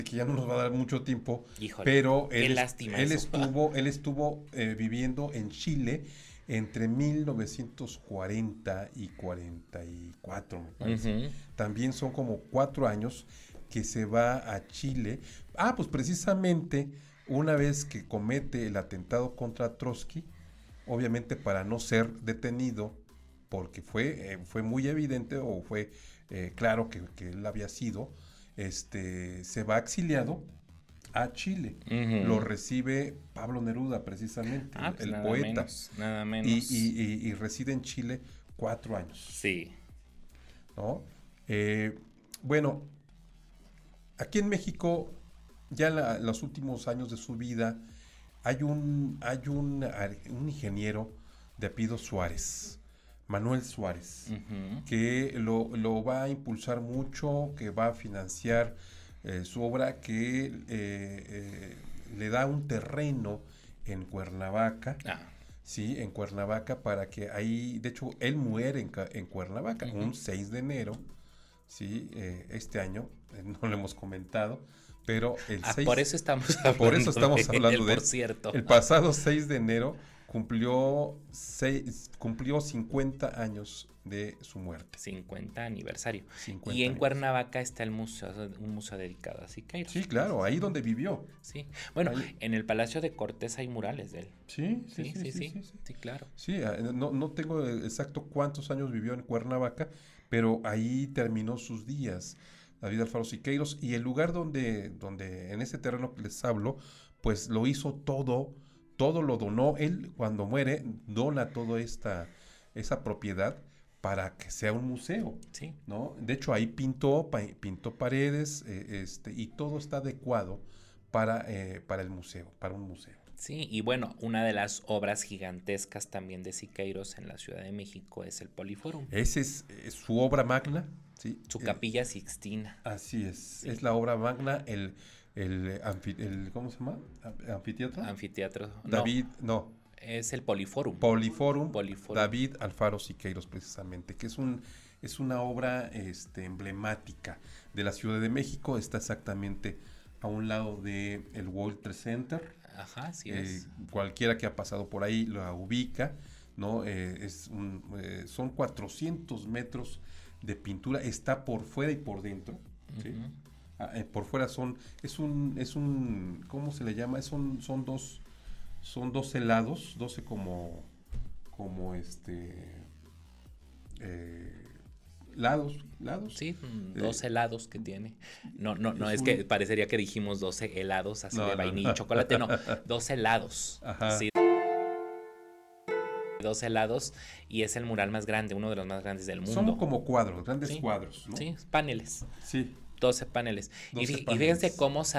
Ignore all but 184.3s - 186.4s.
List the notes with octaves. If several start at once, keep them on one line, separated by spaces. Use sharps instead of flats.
F4 A4 F5 F#5
A4 B4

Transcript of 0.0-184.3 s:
que ya no nos va a dar mucho tiempo. pero él, él estuvo, él estuvo eh, viviendo en Chile entre 1940 y 44, me parece. También son como cuatro años que se va a Chile. Ah, pues precisamente una vez que comete el atentado contra Trotsky, obviamente para no ser detenido, porque fue, eh, fue muy evidente o fue eh, claro que, que él había sido, este, se va exiliado a Chile. Lo recibe Pablo Neruda, precisamente, ah, pues el poeta. nada menos. Y, reside en Chile cuatro años. Sí. ¿No? Eh, bueno, aquí en México, ya en los últimos años de su vida, hay un, hay un, un ingeniero de apellido Suárez. Manuel Suárez, que lo, va a impulsar mucho, que va a financiar eh, su obra, que eh, eh, le da un terreno en Cuernavaca. Ah. Sí, en Cuernavaca para que ahí, de hecho, él muere en, Cuernavaca un 6 de enero, sí, este año, no lo hemos comentado, pero el ah, por eso estamos hablando, por eso estamos hablando de, por cierto. El pasado 6 de enero cumplió, seis, cumplió 50 años de su muerte. 50 aniversario. y en Cuernavaca está el museo, un museo dedicado a Siqueiros. Sí, claro, ahí donde vivió. Sí. Bueno, en el Palacio de Cortés hay murales de él. Sí, sí, sí, sí, sí, claro. Sí, ah, no, no tengo exacto cuántos años vivió en Cuernavaca, pero ahí terminó sus días. David Alfaro Siqueiros y el lugar donde, donde en ese terreno que les hablo, pues lo hizo todo todo lo donó. Él cuando muere dona toda esta esa propiedad para que sea un museo. Sí. ¿no? De hecho, ahí pintó, pintó paredes eh, este, y todo está adecuado para, eh, para el museo, para un museo. Sí, y bueno, una de las obras gigantescas también de Siqueiros en la Ciudad de México es el Poliforum. Esa es, su obra magna, ¿sí? Su capilla Sixtina. Así es, es la obra magna, el, el, el, ¿cómo se llama? Anfiteatro. Anfiteatro. David, no. Es el Poliforum. Poliforum. David Alfaro Siqueiros, precisamente, que es un es una obra este, emblemática de la Ciudad de México. Está exactamente a un lado del el World Trade Center. Ajá, sí Eh, es. cualquiera que ha pasado por ahí la ubica, ¿no? Eh, es un, eh, son 400 metros de pintura, está por fuera y por dentro. Ah, eh, por fuera son, es un, es un, ¿cómo se le llama? Son, son dos, son dos helados, 12 como, como este, eh, lados, lados. Sí, mm, Eh, 12 helados que tiene. No, no, no, es es un- que parecería que dijimos 12 helados así No, de vainilla no. y chocolate. No, 12 helados. Ajá. Sí,